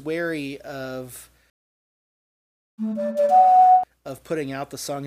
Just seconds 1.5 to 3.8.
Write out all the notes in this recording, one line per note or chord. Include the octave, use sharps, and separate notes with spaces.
A3
D5
D5
F#5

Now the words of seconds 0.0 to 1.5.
wary of